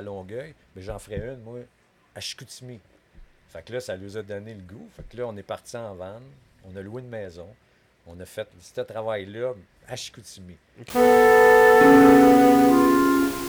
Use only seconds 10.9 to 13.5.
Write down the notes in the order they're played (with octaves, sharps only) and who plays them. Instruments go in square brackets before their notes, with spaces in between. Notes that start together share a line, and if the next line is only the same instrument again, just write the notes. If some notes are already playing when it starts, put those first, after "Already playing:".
[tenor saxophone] B3 [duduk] A4
[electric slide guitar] C#4 G4 G#4
[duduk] F4